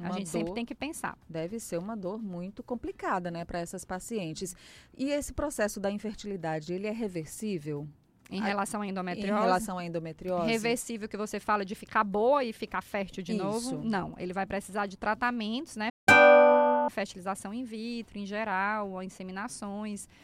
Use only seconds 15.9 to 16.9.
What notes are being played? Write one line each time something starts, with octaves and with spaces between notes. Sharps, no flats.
B3 D4 G5